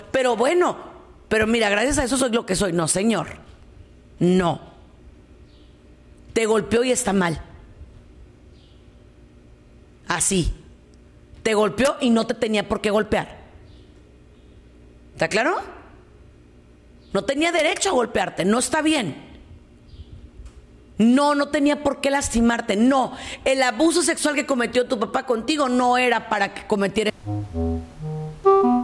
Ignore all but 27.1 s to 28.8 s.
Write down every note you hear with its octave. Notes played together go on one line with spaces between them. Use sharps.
G#2
E2
D#3
G4
B3